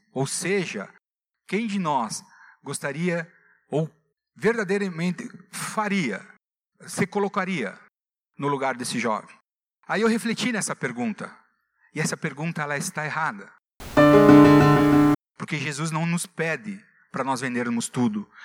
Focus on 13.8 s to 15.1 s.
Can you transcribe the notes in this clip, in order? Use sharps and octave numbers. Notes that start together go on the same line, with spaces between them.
D3 D5
G#3
D3
D3
D3
D3
D3